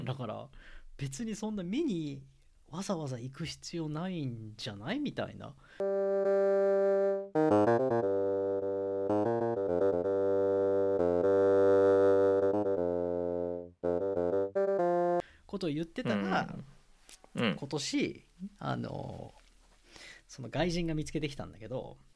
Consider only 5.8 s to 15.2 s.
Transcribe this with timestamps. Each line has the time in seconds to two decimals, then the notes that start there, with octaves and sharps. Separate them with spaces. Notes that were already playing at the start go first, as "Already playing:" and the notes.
Already playing: G3
6.25 G3
7.35 D#3
7.51 G#2
7.66 A#2
7.79 C3
7.91 A#2
8.02 G2
8.61 G2
9.09 G#2
9.25 A#2
9.41 A#2
9.56 G2
9.68 F2
9.80 G2
9.92 F2
10.04 G2
10.99 F2
11.23 G2
12.41 G2
12.53 G#2
12.65 G2
12.77 F2
13.84 F2
14.00 G2
14.16 F2
14.32 G2
14.55 G3
14.67 G3
14.79 F3